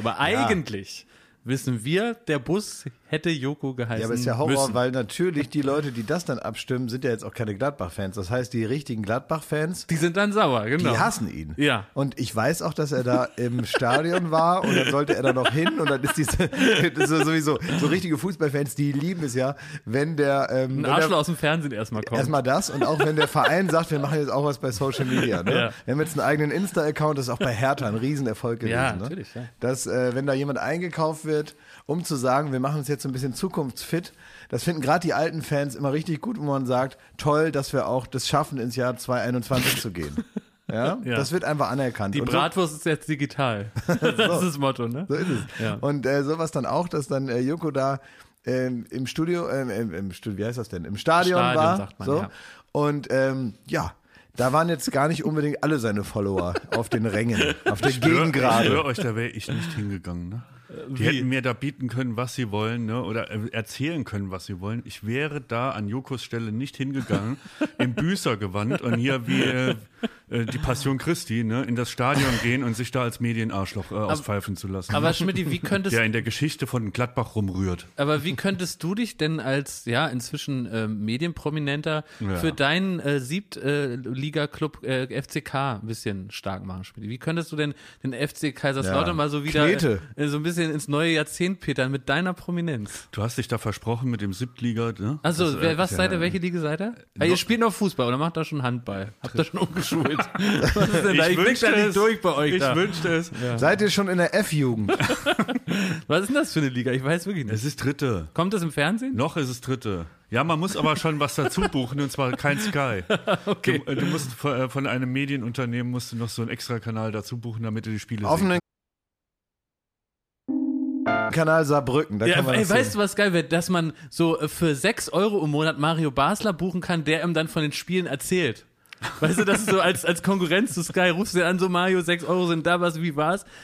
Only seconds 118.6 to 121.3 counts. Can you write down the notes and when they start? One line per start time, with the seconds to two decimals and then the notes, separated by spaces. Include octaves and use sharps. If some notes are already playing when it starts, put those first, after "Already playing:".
120.49 C4 C#4 D#4
121.06 A2 F5